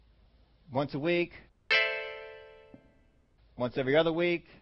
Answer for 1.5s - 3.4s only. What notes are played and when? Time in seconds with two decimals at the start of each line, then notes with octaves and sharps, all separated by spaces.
1.71 A4 C5 D5 E5